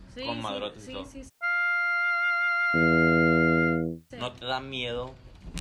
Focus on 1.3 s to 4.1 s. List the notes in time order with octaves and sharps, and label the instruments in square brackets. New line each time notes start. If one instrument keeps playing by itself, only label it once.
[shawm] F5
[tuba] E2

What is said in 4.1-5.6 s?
¿No te da miedo